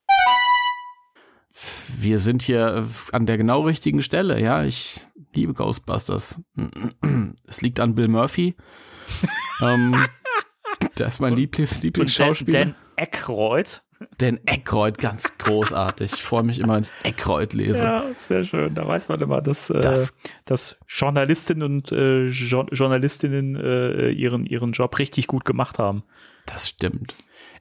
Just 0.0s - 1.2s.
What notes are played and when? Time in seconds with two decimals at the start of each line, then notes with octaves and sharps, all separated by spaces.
0.09 G5
0.17 F#5
0.26 B5